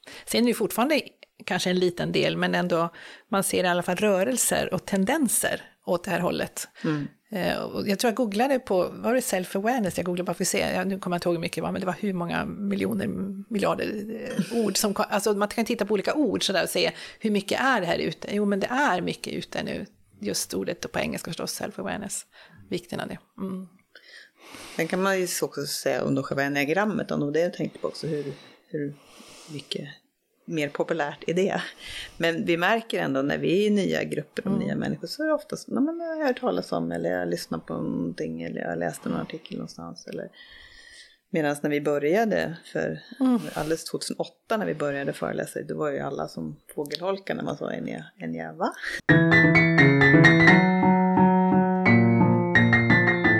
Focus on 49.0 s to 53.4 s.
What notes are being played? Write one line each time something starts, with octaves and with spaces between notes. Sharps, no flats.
E3 G#6 A#6
A6 B6
E3
B6 C#7
C#3 A#6 C7
A6 B6
E3
A#6 C7
B6
F#3 A#6 C7
F#3
F#3
F#3
A#2 B6 C#7
F3
A#2 A#6 C7
A#6 C7
F3 A6 B6
A#6 C7
A2 A6 B6